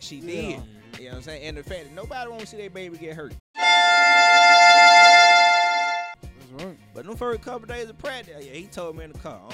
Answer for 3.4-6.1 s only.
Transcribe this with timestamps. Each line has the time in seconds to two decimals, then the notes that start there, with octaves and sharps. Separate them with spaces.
3.58 F5 A5